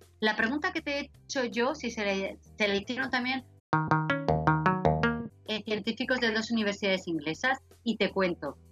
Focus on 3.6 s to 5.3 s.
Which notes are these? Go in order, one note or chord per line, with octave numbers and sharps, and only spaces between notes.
D#3
D#3
C#4
D#2
D#3
F#3
D#2
A#3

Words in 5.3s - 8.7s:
eh, científicos de dos universidades inglesas, y te cuento.